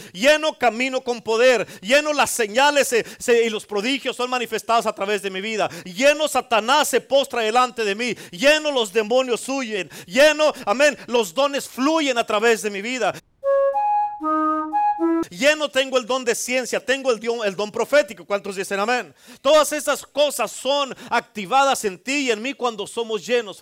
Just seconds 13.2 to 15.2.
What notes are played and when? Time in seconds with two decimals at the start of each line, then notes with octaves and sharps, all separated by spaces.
13.43 C#5
13.74 G#5
14.21 D#4
14.72 G#5
14.99 E4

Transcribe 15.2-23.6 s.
Lleno tengo el don de ciencia. Tengo el don, el don profético. ¿Cuántos dicen amén? Todas esas cosas son activadas en ti y en mí cuando somos llenos.